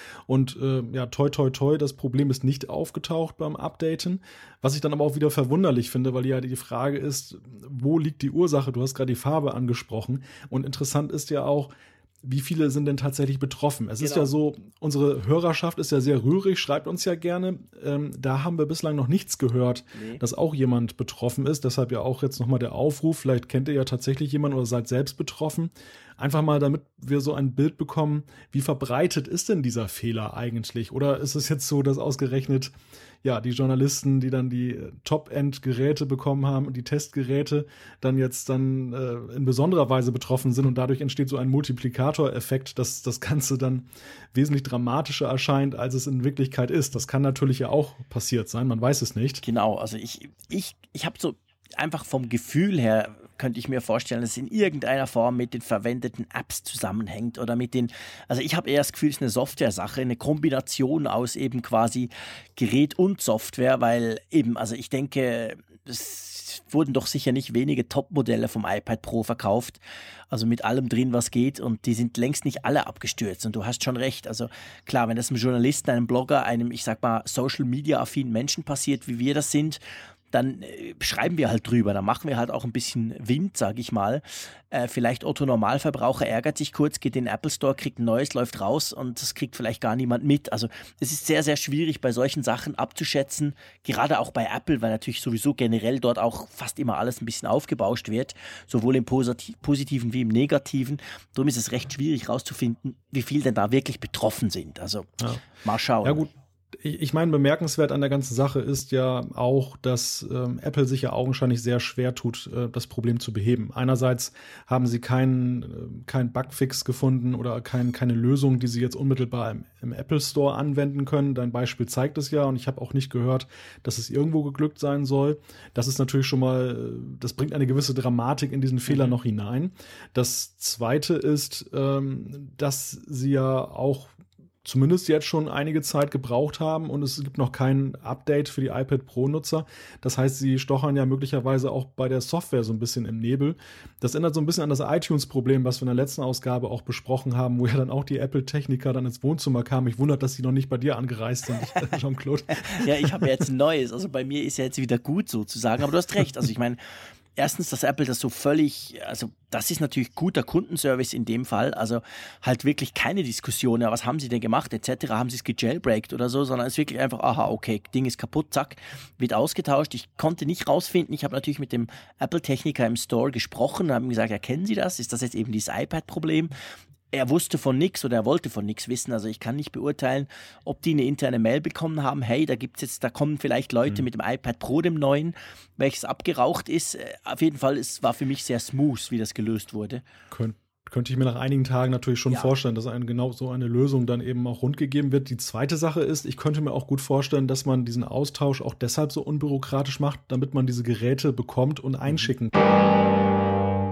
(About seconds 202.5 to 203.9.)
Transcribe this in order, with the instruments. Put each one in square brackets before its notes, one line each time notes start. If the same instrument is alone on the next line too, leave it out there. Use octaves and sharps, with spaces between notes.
[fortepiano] A1 [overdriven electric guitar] G2 [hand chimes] A#4 B4 G#5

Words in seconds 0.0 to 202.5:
Und äh, ja, toi, toi, toi, das Problem ist nicht aufgetaucht beim Updaten. Was ich dann aber auch wieder verwunderlich finde, weil ja die Frage ist, wo liegt die Ursache? Du hast gerade die Farbe angesprochen. Und interessant ist ja auch, wie viele sind denn tatsächlich betroffen? Es genau. ist ja so, unsere Hörerschaft ist ja sehr rührig, schreibt uns ja gerne. Ähm, da haben wir bislang noch nichts gehört, nee. dass auch jemand betroffen ist. Deshalb ja auch jetzt nochmal der Aufruf. Vielleicht kennt ihr ja tatsächlich jemanden oder seid selbst betroffen. Einfach mal, damit wir so ein Bild bekommen, wie verbreitet ist denn dieser Fehler eigentlich? Oder ist es jetzt so, dass ausgerechnet ja, die Journalisten, die dann die äh, Top-End-Geräte bekommen haben und die Testgeräte dann jetzt dann äh, in besonderer Weise betroffen sind und dadurch entsteht so ein Multiplikatoreffekt, dass das Ganze dann wesentlich dramatischer erscheint, als es in Wirklichkeit ist. Das kann natürlich ja auch passiert sein, man weiß es nicht. Genau, also ich, ich, ich habe so einfach vom Gefühl her könnte ich mir vorstellen, dass es in irgendeiner Form mit den verwendeten Apps zusammenhängt oder mit den, also ich habe eher das Gefühl, es ist eine Software-Sache, eine Kombination aus eben quasi Gerät und Software, weil eben, also ich denke, es wurden doch sicher nicht wenige Top-Modelle vom iPad Pro verkauft, also mit allem drin, was geht und die sind längst nicht alle abgestürzt und du hast schon recht, also klar, wenn das einem Journalisten, einem Blogger, einem, ich sag mal, Social-Media-affinen Menschen passiert, wie wir das sind, dann äh, schreiben wir halt drüber, dann machen wir halt auch ein bisschen Wind, sag ich mal. Äh, vielleicht Otto Normalverbraucher ärgert sich kurz, geht in den Apple Store, kriegt ein neues, läuft raus und das kriegt vielleicht gar niemand mit. Also es ist sehr, sehr schwierig bei solchen Sachen abzuschätzen, gerade auch bei Apple, weil natürlich sowieso generell dort auch fast immer alles ein bisschen aufgebauscht wird, sowohl im Positiven wie im Negativen. Darum ist es recht schwierig rauszufinden, wie viel denn da wirklich betroffen sind. Also ja. mal schauen. Ja gut, ich meine, bemerkenswert an der ganzen Sache ist ja auch, dass ähm, Apple sich ja augenscheinlich sehr schwer tut, äh, das Problem zu beheben. Einerseits haben sie keinen äh, kein Bugfix gefunden oder kein, keine Lösung, die sie jetzt unmittelbar im, im Apple Store anwenden können. Dein Beispiel zeigt es ja und ich habe auch nicht gehört, dass es irgendwo geglückt sein soll. Das ist natürlich schon mal, äh, das bringt eine gewisse Dramatik in diesen Fehler mhm. noch hinein. Das Zweite ist, ähm, dass sie ja auch zumindest jetzt schon einige Zeit gebraucht haben und es gibt noch kein Update für die iPad Pro-Nutzer. Das heißt, sie stochern ja möglicherweise auch bei der Software so ein bisschen im Nebel. Das ändert so ein bisschen an das iTunes-Problem, was wir in der letzten Ausgabe auch besprochen haben, wo ja dann auch die Apple-Techniker dann ins Wohnzimmer kamen. Ich wundert, dass sie noch nicht bei dir angereist sind, Jean-Claude. ja, ich habe jetzt ein neues. Also bei mir ist ja jetzt wieder gut sozusagen. Aber du hast recht. Also ich meine, erstens, dass Apple das so völlig, also das ist natürlich guter Kundenservice in dem Fall, also halt wirklich keine Diskussion, ja, was haben sie denn gemacht, etc., haben sie es gejailbreakt oder so, sondern es ist wirklich einfach, aha, okay, Ding ist kaputt, zack, wird ausgetauscht. Ich konnte nicht rausfinden, ich habe natürlich mit dem Apple-Techniker im Store gesprochen, haben gesagt, ja, kennen Sie das? Ist das jetzt eben dieses iPad-Problem? Er wusste von nichts oder er wollte von nichts wissen. Also ich kann nicht beurteilen, ob die eine interne Mail bekommen haben. Hey, da gibt's jetzt, da kommen vielleicht Leute mhm. mit dem iPad Pro, dem neuen, welches abgeraucht ist. Äh, auf jeden Fall, es war für mich sehr smooth, wie das gelöst wurde. Kön könnte ich mir nach einigen Tagen natürlich schon ja. vorstellen, dass ein, genau so eine Lösung dann eben auch rundgegeben wird. Die zweite Sache ist, ich könnte mir auch gut vorstellen, dass man diesen Austausch auch deshalb so unbürokratisch macht, damit man diese Geräte bekommt und einschicken mhm.